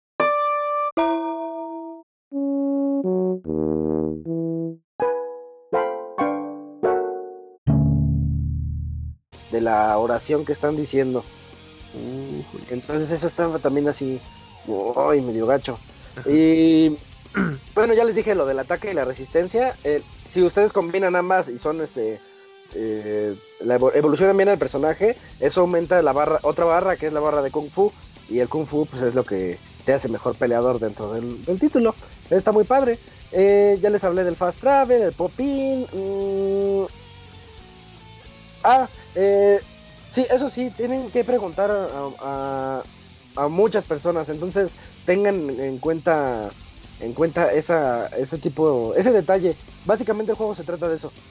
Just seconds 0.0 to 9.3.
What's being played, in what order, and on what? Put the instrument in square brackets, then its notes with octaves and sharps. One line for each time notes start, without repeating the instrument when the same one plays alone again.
[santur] D5
[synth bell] E4 E5 A#5
[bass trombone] C#4
F#3
D#2
E3
[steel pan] B4 G#5
F4 A4 C5 F5 G5 B5
D4 B4 F5 G5 C6 C#6
F#4 A4 A#4 C#5 E5 F#5
[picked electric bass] D#1 D3 A3 C#4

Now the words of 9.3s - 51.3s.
de la oración que están diciendo. Entonces eso estaba también así, uy, medio gacho. Y bueno, ya les dije lo del ataque y la resistencia. Eh, si ustedes combinan ambas y son este eh, la evolucionan bien el personaje, eso aumenta la barra, otra barra que es la barra de Kung Fu. Y el Kung Fu pues es lo que te hace mejor peleador dentro del, título. Está muy padre. Eh, ya les hablé del Fast Travel, el Popin. Mm. Ah, eh, Sí, eso sí, tienen que preguntar a, muchas personas, entonces tengan en cuenta en cuenta esa, ese tipo, ese detalle. Básicamente el juego se trata de eso,